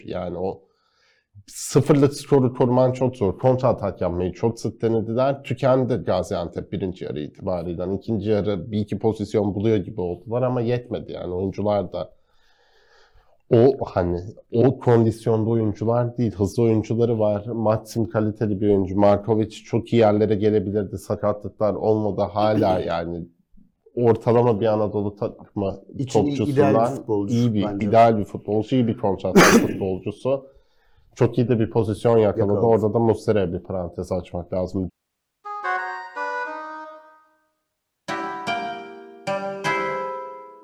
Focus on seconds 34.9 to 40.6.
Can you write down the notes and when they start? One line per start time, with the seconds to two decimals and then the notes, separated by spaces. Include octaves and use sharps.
35.45 G#4
35.64 F#4 C5 C#5 F#5
35.78 A#5
36.16 D4 B4
36.46 D#4
38.08 E4 F#4 G4
38.47 A#3 G5
39.27 G3
39.64 E4 G#4 B4 C5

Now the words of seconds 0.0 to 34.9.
Yani o sıfırlık skoru koruman çok zor. Kontra atak yapmayı çok sık denediler. Tükendi Gaziantep birinci yarı itibariyle. İkinci yarı bir iki pozisyon buluyor gibi oldular ama yetmedi yani oyuncular da o hani o kondisyonda oyuncular değil. Hızlı oyuncuları var. Maxim kaliteli bir oyuncu. Markovic çok iyi yerlere gelebilirdi. Sakatlıklar olmadı hala yani ortalama bir Anadolu takımı topçusundan iyi bir bence. ideal bir futbolcu, iyi bir kontratak futbolcusu. Çok iyi de bir pozisyon yakaladı. Yakaladı. Orada da Muslera'ya bir parantez açmak lazım.